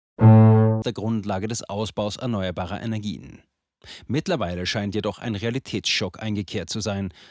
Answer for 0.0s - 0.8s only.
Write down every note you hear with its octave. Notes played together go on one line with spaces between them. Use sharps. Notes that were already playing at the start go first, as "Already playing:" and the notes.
A2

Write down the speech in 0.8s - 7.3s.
der Grundlage des Ausbaus erneuerbarer Energien. Mittlerweile scheint jedoch ein Realitätsschock eingekehrt zu sein.